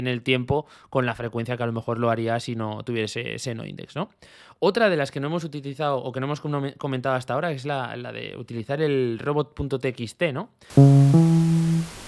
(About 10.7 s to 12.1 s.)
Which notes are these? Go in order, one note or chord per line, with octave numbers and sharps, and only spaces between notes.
C#3
E3